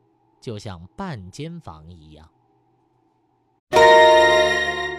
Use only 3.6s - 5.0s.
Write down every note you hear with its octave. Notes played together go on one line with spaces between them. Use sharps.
D2 F4 F#4 A#4 D#5 A#6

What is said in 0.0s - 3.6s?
就像半间房一样。